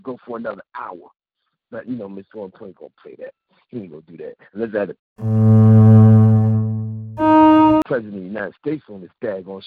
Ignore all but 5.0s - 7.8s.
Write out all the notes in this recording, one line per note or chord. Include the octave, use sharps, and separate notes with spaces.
A2
D#4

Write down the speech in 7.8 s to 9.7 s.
President of the United States on this daggone